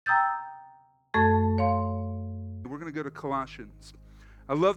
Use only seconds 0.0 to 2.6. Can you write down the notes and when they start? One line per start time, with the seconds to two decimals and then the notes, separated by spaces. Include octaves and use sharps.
0.06 G5 A#5 D#6 E6 G6 A6
1.14 F#2 A3 A4 A5 C#6 G#6
1.58 C#5 F5 C6